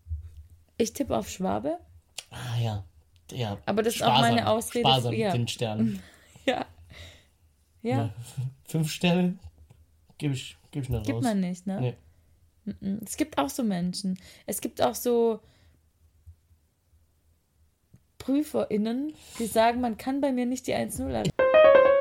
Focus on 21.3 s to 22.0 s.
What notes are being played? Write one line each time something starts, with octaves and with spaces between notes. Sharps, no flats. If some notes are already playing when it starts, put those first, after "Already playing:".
C5
D#5
C#5
C5
C#5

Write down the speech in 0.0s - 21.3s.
Ich tippe auf Schwabe. Ah ja. ja. Aber das ist auch meine Ausrede Sparsam für- ja. mit den Sternen. Ja. Ja, Fünf Sterne gebe ich, geb ich nicht gibt raus. man nicht, ne? Nee. Es gibt auch so Menschen. Es gibt auch so PrüferInnen, die sagen, man kann bei mir nicht die 1-0 erreichen.